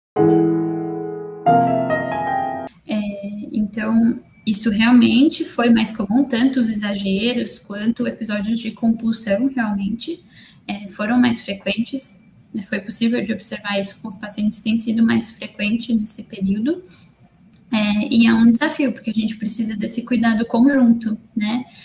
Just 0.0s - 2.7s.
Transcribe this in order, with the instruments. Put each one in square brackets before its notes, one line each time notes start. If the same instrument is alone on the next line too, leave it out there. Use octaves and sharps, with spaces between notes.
[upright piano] A2 E3 G#3 F#5
C3 F3 A#3 F5
E5
D#5
G#5
G5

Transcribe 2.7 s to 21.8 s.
É, então, isso realmente foi mais comum, tanto os exageros quanto episódios de compulsão realmente é, foram mais frequentes. Foi possível de observar isso com os pacientes, tem sido mais frequente nesse período. É, e é um desafio, porque a gente precisa desse cuidado conjunto, né?